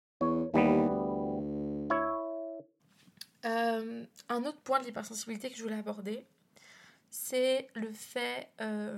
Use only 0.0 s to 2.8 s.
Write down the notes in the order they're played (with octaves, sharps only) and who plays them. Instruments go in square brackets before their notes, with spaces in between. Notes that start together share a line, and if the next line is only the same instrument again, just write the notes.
[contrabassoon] E2 [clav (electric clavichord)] C#5
[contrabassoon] D#2 [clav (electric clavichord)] E3 G3 B3
[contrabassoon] D2
[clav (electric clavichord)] E4 C#5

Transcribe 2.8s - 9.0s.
Euh, un autre point de l'hypersensibilité que je voulais aborder, c'est le fait